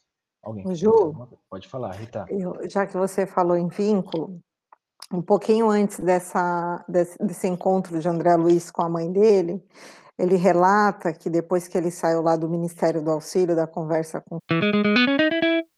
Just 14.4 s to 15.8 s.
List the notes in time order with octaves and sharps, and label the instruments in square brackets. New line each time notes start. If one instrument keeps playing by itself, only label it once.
[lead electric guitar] E3
G#3
G#3
G#3
B3
C#4
D#4
E4
E4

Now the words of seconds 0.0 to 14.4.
Alguém Ju, pode falar, Rita. Eu, já que você falou em vínculo, um pouquinho antes dessa, desse, desse encontro de André Luiz com a mãe dele, ele relata que depois que ele saiu lá do Ministério do Auxílio, da conversa com